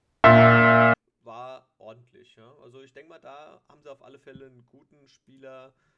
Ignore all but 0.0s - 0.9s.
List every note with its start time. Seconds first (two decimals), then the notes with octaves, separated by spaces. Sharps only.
0.24 A#2 E5